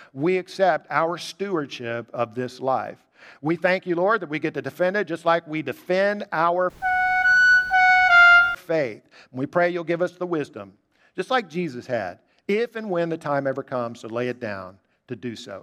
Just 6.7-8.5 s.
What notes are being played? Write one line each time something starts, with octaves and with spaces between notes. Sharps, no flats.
F#5
F#6
F#5
F5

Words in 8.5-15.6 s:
faith. And we pray you'll give us the wisdom, just like Jesus had, if and when the time ever comes to lay it down to do so.